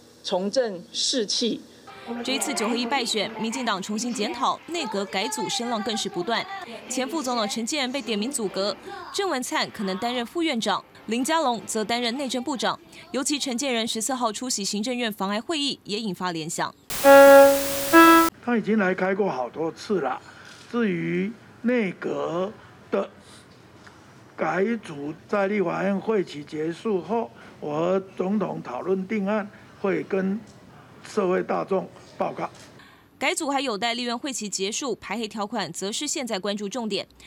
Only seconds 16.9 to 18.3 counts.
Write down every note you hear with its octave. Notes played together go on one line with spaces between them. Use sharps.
C#4
E4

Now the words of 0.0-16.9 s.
重振士气。这一次九合一败选，民进党重新检讨，内阁改组声浪更是不断。前副总统陈建被点名阻隔，郑文灿可能担任副院长，林佳龙则担任内政部长。尤其陈建仁十四号出席行政院防癌会议，也引发联想。